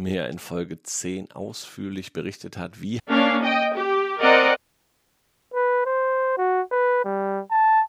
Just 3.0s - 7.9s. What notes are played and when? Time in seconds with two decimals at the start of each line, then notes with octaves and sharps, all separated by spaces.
3.10 A#3 C#4 D4 F5
3.43 D#5 G5
3.74 G4
4.21 C4 A#4 D5 D#5 F#5
5.54 B4
5.86 C5
6.38 F#4
6.72 B4
7.05 G3
7.51 A5